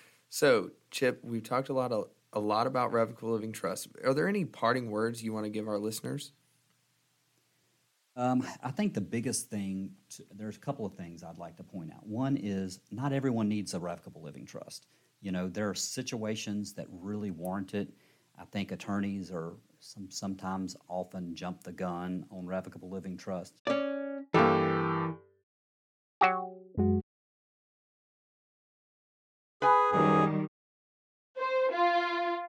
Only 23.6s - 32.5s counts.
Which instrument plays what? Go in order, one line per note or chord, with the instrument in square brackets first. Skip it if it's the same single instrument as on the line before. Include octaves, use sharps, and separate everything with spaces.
[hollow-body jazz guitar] C#4 D5
[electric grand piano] G2 G4 A4 [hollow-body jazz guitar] E3 A#3
[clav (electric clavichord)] F#3 F#4 G4
[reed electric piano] F#2 G#3 F#4
[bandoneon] G#4 [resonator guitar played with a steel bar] B4 G#5
[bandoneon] F#2 G#4 [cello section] D#3 G3
[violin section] C5
F4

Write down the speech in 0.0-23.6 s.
So, Chip, we've talked a lot of, a lot about revocable living trust. Are there any parting words you want to give our listeners? Um, I think the biggest thing, to, there's a couple of things I'd like to point out. One is not everyone needs a revocable living trust. You know, there are situations that really warrant it. I think attorneys are some, sometimes often jump the gun on revocable living trust.